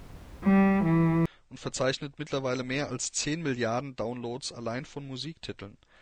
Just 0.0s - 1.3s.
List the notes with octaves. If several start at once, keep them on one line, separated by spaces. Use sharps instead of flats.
G3
E3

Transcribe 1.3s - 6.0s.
und verzeichnet mittlerweile mehr als 10 Milliarden Downloads allein von Musiktiteln.